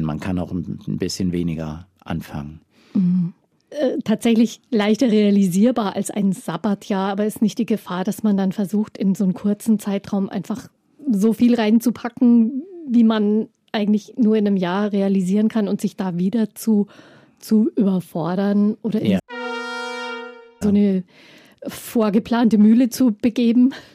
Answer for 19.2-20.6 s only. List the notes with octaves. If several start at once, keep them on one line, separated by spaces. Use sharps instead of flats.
B3 A#4